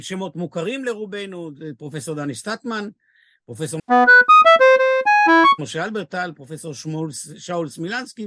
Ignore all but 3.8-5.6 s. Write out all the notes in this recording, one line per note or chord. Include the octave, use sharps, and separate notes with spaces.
B3
B4
D#6
E5
C5
C5
G#5
E4
C#6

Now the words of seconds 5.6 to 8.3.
משה אלברטל, פרופסור שמואל, שאול סמילנסקי